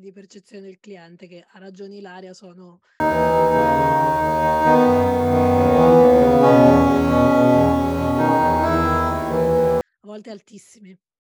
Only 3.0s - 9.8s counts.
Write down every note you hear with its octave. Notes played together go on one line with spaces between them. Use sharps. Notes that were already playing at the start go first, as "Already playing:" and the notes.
Already playing: D#2 D#4
E3
D#2
C#3
D#3
D#2
D#2
D#3
D#3 B3
F#2
F#2
D#3
D#2
E3
D#2
C#3
B2 C#4
E2
E2
B2
B2
E2
E2
B2
D#3 D#4
E2
E2 E4
D#3
D#2
E3
D#2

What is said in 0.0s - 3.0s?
di percezione del cliente che a ragioni Ilaria sono